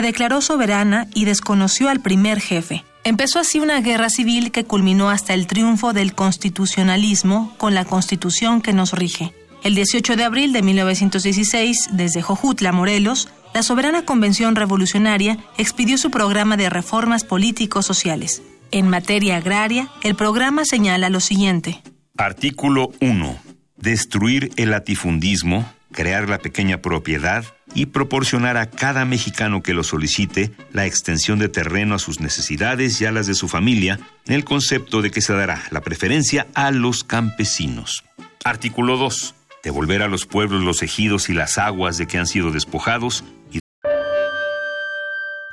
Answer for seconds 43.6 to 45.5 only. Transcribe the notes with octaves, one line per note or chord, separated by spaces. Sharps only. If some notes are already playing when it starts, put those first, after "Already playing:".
D5 G6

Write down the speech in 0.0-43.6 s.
declaró soberana y desconoció al primer jefe, Empezó así una guerra civil que culminó hasta el triunfo del constitucionalismo con la constitución que nos rige. El 18 de abril de 1916, desde Jojutla, Morelos, la Soberana Convención Revolucionaria expidió su programa de reformas políticos sociales. En materia agraria, el programa señala lo siguiente. Artículo 1. Destruir el latifundismo, crear la pequeña propiedad y proporcionar a cada mexicano que lo solicite la extensión de terreno a sus necesidades y a las de su familia, en el concepto de que se dará la preferencia a los campesinos. Artículo 2. Devolver a los pueblos los ejidos y las aguas de que han sido despojados y